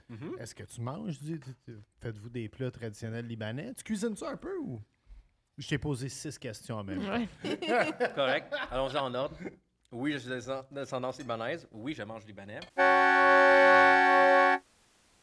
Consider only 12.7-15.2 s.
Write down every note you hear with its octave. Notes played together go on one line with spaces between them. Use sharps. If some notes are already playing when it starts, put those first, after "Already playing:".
C#4 F#4 C#5 F#5 G5 A5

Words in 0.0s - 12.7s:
Mm-hmm. Est-ce que tu manges, tu- tu- faites-vous des plats traditionnels libanais? Tu cuisines ça un peu ou... Je t'ai posé six questions en même temps. Ouais. Correct. Allons-y en ordre. Oui, je suis de descendance libanaise. Oui, je mange libanais.